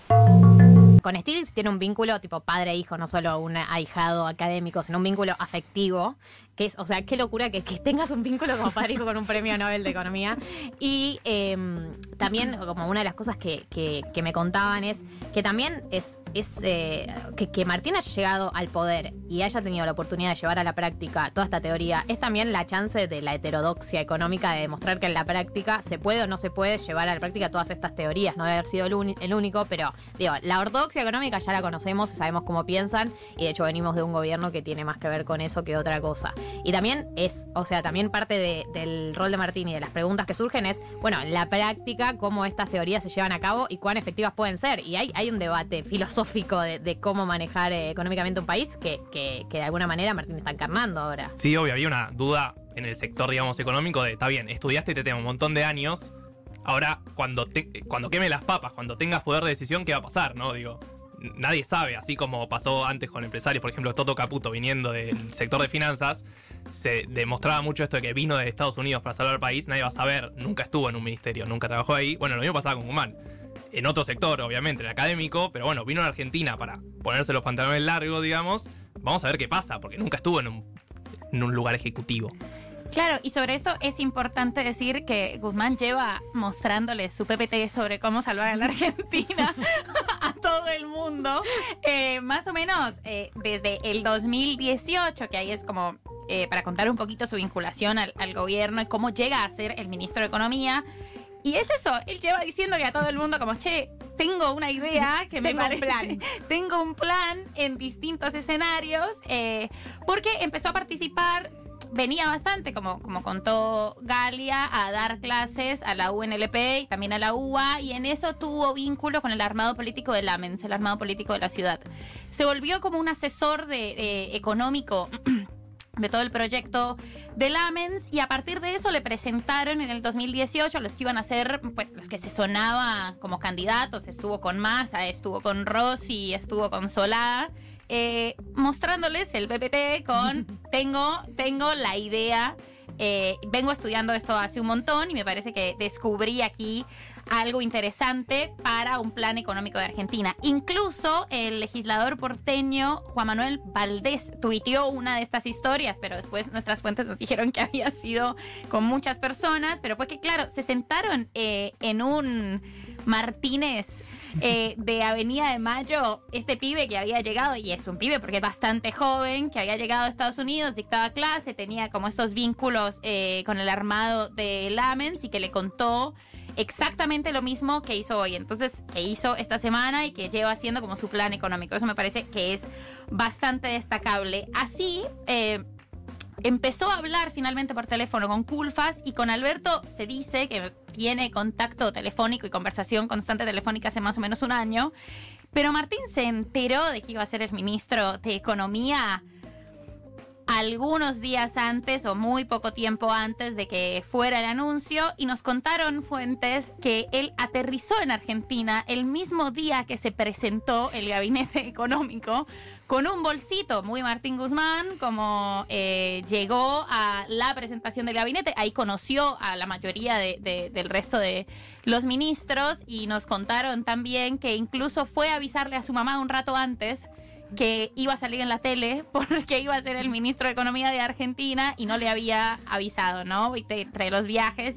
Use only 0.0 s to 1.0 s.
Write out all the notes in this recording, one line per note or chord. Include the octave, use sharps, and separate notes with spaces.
A2 F5
F3
A2
F3
A2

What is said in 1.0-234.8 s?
con Stiglitz tiene un vínculo tipo padre-hijo, no solo un ahijado académico, sino un vínculo afectivo, que es, o sea, qué locura que, tengas un vínculo como padre-hijo con un premio Nobel de Economía. Y eh, también, como una de las cosas que, que- me contaban es que también es, es eh, que, que Martín haya llegado al poder y haya tenido la oportunidad de llevar a la práctica toda esta teoría, es también la chance de la heterodoxia económica de demostrar que en la práctica se puede o no se puede llevar a la práctica todas estas teorías, no debe haber sido el, uni- el único, pero digo, la ortodoxia económica ya la conocemos, sabemos cómo piensan y de hecho venimos de un gobierno que tiene más que ver con eso que otra cosa. Y también es, o sea, también parte de- del rol de Martín y de las preguntas que surgen es, bueno, en la práctica, cómo estas teorías se llevan a cabo y cuán efectivas pueden ser. Y hay, hay un debate filosófico de, cómo manejar eh, económicamente un país que, que- de alguna manera Martín está encarnando ahora. Sí, obvio, había una duda en el sector, digamos, económico de, está bien, estudiaste y te tengo un montón de años, ahora cuando, te- cuando queme las papas, cuando tengas poder de decisión, ¿qué va a pasar? ¿No? Digo, nadie sabe, así como pasó antes con empresarios, por ejemplo, Toto Caputo viniendo del sector de finanzas, se demostraba mucho esto de que vino de Estados Unidos para salvar al país, nadie va a saber, nunca estuvo en un ministerio, nunca trabajó ahí, bueno, lo mismo pasaba con Guzmán. En otro sector, obviamente, el académico, pero bueno, vino a Argentina para ponerse los pantalones largos, digamos. Vamos a ver qué pasa, porque nunca estuvo en un, en un lugar ejecutivo. Claro, y sobre esto es importante decir que Guzmán lleva mostrándole su PPT sobre cómo salvar a la Argentina todo el mundo, eh, más o menos eh, desde el 2018, que ahí es como eh, para contar un poquito su vinculación al, al gobierno y cómo llega a ser el ministro de Economía. Y es eso, él lleva diciendo que a todo el mundo como, che, tengo una idea que me Tengo un parece... plan. Tengo un plan en distintos escenarios, eh, porque empezó a participar venía bastante, como, como contó Galia, a dar clases a la UNLP y también a la UA, y en eso tuvo vínculo con el armado político de Lamens, el armado político de la ciudad. Se volvió como un asesor de, eh, económico de todo el proyecto de Lamens y a partir de eso le presentaron en el 2018 a los que iban a ser, pues los que se sonaba como candidatos, estuvo con Massa, estuvo con Rossi, estuvo con Solá, eh, mostrándoles el PPT con tengo, tengo la idea, eh, vengo estudiando esto hace un montón y me parece que descubrí aquí algo interesante para un plan económico de Argentina. Incluso el legislador porteño Juan Manuel Valdés tuiteó una de estas historias, pero después nuestras fuentes nos dijeron que había sido con muchas personas, pero fue que, claro, se sentaron eh, en un Martínez eh, de Avenida de Mayo, este pibe que había llegado, y es un pibe porque es bastante joven, que había llegado a Estados Unidos, dictaba clase, tenía como estos vínculos eh, con el armado de Lamens y que le contó exactamente lo mismo que hizo hoy. Entonces, que hizo esta semana y que lleva haciendo como su plan económico. Eso me parece que es bastante destacable. Así, eh, empezó a hablar finalmente por teléfono con Culfas y con Alberto se dice que tiene contacto telefónico y conversación constante telefónica hace más o menos un año. Pero Martín se enteró de que iba a ser el ministro de Economía algunos días antes o muy poco tiempo antes de que fuera el anuncio y nos contaron fuentes que él aterrizó en Argentina el mismo día que se presentó el gabinete económico con un bolsito muy Martín Guzmán como eh, llegó a la presentación del gabinete. Ahí conoció a la mayoría de- de- del resto de los ministros y nos contaron también que incluso fue a avisarle a su mamá un rato antes que iba a salir en la tele porque iba a ser el ministro de Economía de Argentina y no le había avisado, ¿no? Y entre los viajes